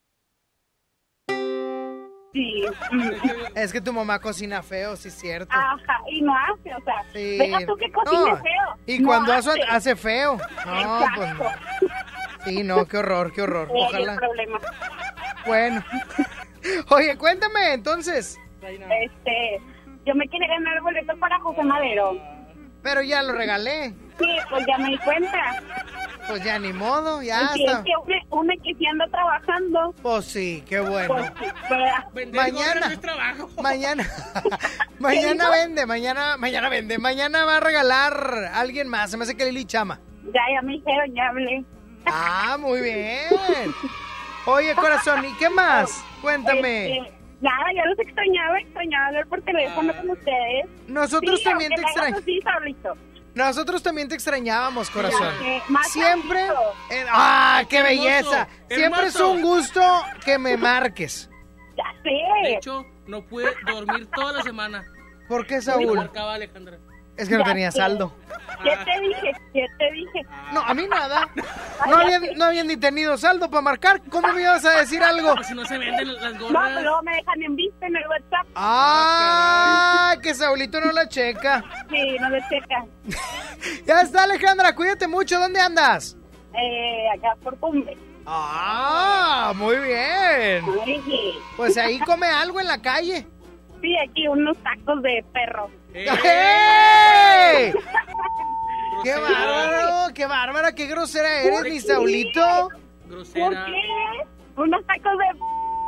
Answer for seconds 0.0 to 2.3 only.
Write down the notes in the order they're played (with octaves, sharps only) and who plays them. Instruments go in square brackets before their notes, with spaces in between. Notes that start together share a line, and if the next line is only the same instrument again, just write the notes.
[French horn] C4 [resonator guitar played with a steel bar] G4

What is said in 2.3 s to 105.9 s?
sí. Es que tu mamá cocina feo, sí es cierto. Ajá, y no hace, o sea, Sí. deja tú que cocine No, feo. Y no cuando hace, hace. feo. No, pues no. Sí, no, qué horror, qué horror. El Ojalá. problema. Bueno. Oye, cuéntame, entonces. Este, yo me quería ganar el boleto para José Madero. Pero ya lo regalé. Sí, pues ya me di cuenta. Pues ya ni modo, ya es está. que una, una que sí anda trabajando. Pues sí, qué bueno. Pues sí, ¿verdad? Vender Mañana. no es trabajo. Mañana, mañana vende, mañana, mañana vende, mañana va a regalar a alguien más, se me hace que Lili Chama. Ya, ya me dijeron, ya hablé. Ah, muy bien. Oye, corazón, ¿y qué más? Cuéntame. Este, nada, ya los extrañaba, extrañaba hablar por teléfono con ustedes. Nosotros Sí, también te extrañamos. así, Saulito. Nosotros también te extrañábamos, corazón. Siempre. eh, ¡Ah, qué belleza! Siempre es un gusto que me marques. Ya De sé. hecho, no pude dormir toda la semana. ¿Por qué, Me Saúl? marcaba Alejandra. Es que no Ya tenía sé. saldo. ¿Qué te dije? ¿Qué te dije? No, a mí nada. No habían, no habían ni tenido saldo para marcar. ¿Cómo me ibas a decir algo? Si no se venden las No, gorras. pero me dejan en vista en el WhatsApp. ¡Ah! Que Saulito no la checa. Sí, no le checa. Ya está, Alejandra. Cuídate mucho. ¿Dónde andas? Eh, acá por cumbre. ¡Ah! Muy bien. Sí, Pues ahí come algo en la calle. sí, aquí unos tacos de perro. Eh, ¡Ey! ¡Qué bárbaro! ¡Qué bárbara! ¡Qué grosera eres, ¿Por mi? Saulito! ¿Por Grosera. qué? Unos tacos de...